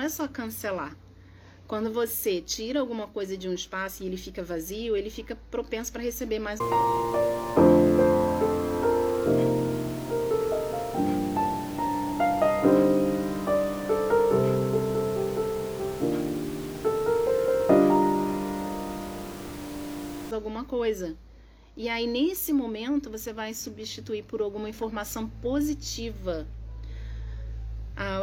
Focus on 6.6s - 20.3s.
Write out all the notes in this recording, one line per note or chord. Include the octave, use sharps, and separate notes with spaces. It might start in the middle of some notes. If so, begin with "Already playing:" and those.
Already playing: A#2 A#3 C6 D6
A#5
D5
F2 D3 F3 A3 C4
C5
A4
A#4
C3 F3 A#3 D#4
A#4
A4
D#5
F5
G2 F3 A#3 G5
A5
A#5
F5
D#5
D3 G3 C4 D#4
D5
A4
A#4
C3 G3 C4 A4
A4
A4
G4
A4
G4
D#3 A#3 D4 F4
A4
A#4
C5
C5
D3 G3 D4 F4 D#5
A#5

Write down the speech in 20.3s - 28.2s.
alguma coisa. E aí, nesse momento, você vai substituir por alguma informação positiva. Ah,